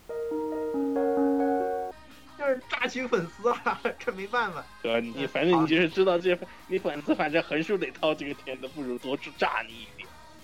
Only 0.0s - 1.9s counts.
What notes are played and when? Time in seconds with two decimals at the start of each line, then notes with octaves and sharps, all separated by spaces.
0.09 A#4 D#5
0.31 D#4
0.52 A#4 D#5
0.74 C#4
0.96 A#4 C#5 F#5
1.17 C#4
1.39 A#4 C#5 F#5
1.60 F#4